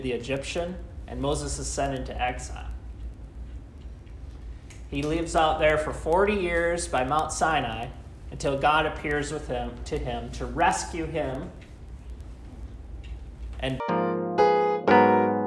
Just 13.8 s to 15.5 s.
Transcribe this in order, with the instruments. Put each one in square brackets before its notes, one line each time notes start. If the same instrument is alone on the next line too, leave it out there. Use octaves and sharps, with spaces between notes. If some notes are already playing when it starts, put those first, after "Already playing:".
Already playing: [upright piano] A#4 D5
[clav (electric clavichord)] G#2 F3 A#3 F4
[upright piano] G#4 B4
[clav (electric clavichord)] G#2 F#3 B3 [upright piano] F#4 A#4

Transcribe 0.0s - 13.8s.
the Egyptian? And Moses is sent into exile. He lives out there for 40 years by Mount Sinai until God appears with him to him to rescue him and